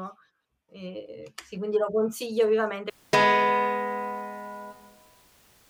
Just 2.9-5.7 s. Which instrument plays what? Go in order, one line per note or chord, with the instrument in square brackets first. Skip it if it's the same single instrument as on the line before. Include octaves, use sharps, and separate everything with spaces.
[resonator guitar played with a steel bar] G#3 B3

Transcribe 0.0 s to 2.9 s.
eh, sì, quindi lo consiglio vivamente.